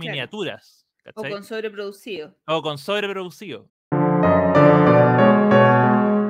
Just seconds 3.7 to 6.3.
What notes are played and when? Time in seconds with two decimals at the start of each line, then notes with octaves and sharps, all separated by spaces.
3.92 D3 F3
4.23 F#2 D#5
4.55 D3 F3 D5
4.87 B2 D5
5.18 G#3 C#5
5.51 B2 C#5
5.83 G#3